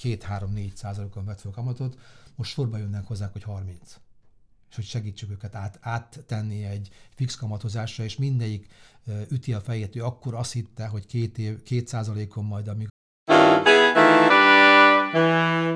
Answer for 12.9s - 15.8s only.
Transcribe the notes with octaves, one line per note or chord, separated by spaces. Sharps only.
G2 D#3 C#4 E4 F4
B3 E4 G#4
D#3 E3 A3 E4 F4
G3 D4 B4 D5
E3